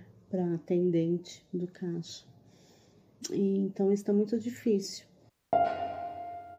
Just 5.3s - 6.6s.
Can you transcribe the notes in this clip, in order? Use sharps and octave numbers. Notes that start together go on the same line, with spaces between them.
F5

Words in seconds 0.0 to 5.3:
para atendente do caixa. E, então está muito difícil,